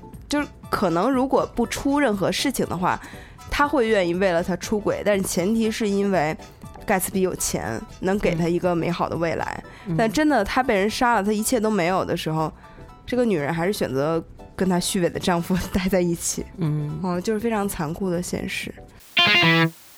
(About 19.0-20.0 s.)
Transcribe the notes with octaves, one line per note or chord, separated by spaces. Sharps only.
F4
G#3
F4
E3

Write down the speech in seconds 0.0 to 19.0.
就是可能如果不出任何事情的话，他会愿意为了他出轨，但是前提是因为盖茨比有钱，能给他一个美好的未来。嗯但真的他被人杀了，他一切都没有的时候，这个女人还是选择跟她虚伪的丈夫待在一起。嗯，哦，就是非常残酷的现实。